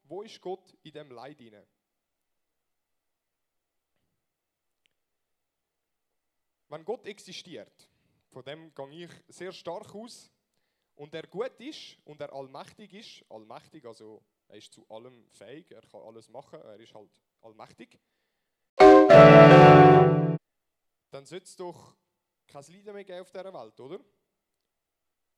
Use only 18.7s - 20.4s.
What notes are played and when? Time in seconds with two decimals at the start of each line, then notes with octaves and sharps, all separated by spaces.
18.80 D#4 G4 C5 D#5 F#5
19.10 A2 D3 E3 C#5 D5 E5
19.51 G2 F#4 C5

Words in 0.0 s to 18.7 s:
Wo ist Gott in dem Leid hinein? Wenn Gott existiert, von dem gehe ich sehr stark aus, und er gut ist und er allmächtig ist, allmächtig, also er ist zu allem fähig, er kann alles machen, er ist halt allmächtig,